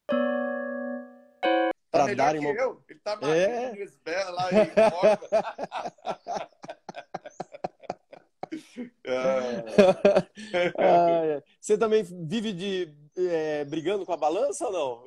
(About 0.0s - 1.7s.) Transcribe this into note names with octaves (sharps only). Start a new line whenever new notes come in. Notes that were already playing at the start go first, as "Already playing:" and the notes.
B3 C#5 D5
E4 C5 C#5 F#5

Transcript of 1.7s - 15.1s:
Pra, tá pra melhor que uma... eu. Ele tá magrinho, é... esbela lá e ah, você também vive de é, brigando com a balança ou não?